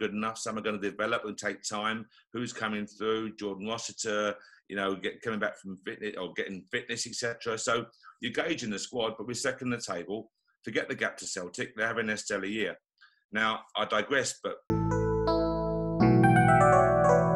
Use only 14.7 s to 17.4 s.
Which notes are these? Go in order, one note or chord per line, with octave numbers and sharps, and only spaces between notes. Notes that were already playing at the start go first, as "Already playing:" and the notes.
Already playing: A1 A2 E3 A4
B4
E4
B1 A2 E3 F#4
G5
F#5
E5
D5
C#5
C#5
B4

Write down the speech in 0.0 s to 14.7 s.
good enough, some are going to develop and take time. Who's coming through? Jordan Rossiter, you know, get coming back from fitness or getting fitness, etc. So you're gauging the squad, but we're second the table. Forget the gap to Celtic. They're having their stellar year. Now, I digress, but